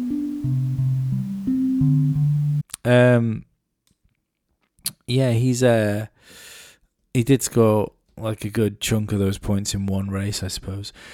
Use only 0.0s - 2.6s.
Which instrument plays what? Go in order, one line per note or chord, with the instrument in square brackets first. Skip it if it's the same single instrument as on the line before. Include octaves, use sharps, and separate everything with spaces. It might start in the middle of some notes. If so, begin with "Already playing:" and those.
Already playing: [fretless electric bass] B3
D4
C3
C3
G3
C4
D3
D3